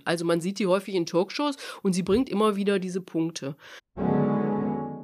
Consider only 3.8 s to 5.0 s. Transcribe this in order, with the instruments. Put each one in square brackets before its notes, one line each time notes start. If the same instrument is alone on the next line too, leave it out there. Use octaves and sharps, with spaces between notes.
[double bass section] D3 D#3 F#3 G#3 B3 C#4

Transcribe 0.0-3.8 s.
Also man sieht die häufig in Talkshows und sie bringt immer wieder diese Punkte.